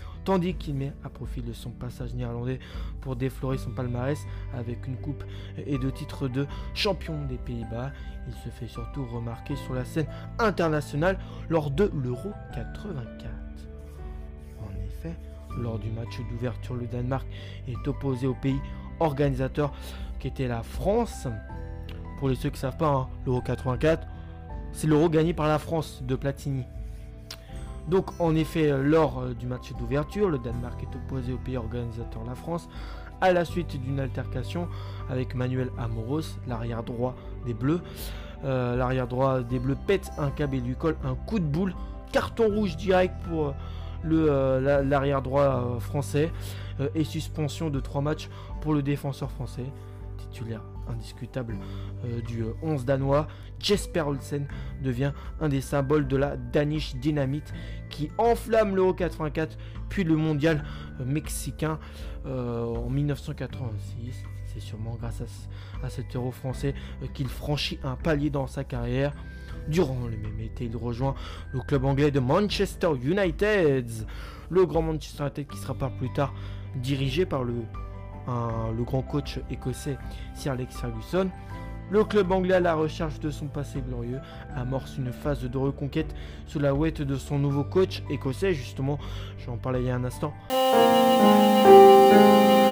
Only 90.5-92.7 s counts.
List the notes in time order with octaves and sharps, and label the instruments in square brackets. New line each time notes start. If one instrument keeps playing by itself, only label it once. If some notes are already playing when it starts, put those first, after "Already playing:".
Already playing: [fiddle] C4
[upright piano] A#3
G#3
G4
G#3